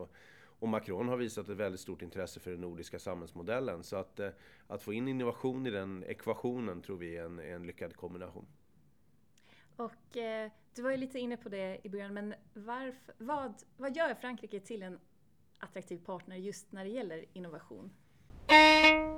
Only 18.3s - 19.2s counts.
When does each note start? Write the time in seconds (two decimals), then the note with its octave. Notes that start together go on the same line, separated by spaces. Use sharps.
18.49 D#4